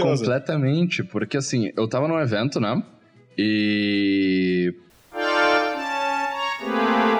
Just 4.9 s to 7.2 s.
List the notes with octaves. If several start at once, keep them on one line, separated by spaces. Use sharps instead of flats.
D#4 F4 A4 D5 F5 G5
C#4 A5
C#5 A#5
A3 A#3 C4 G4 G#4 B4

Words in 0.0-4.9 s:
Foi completamente, porque assim, eu tava num evento, né? E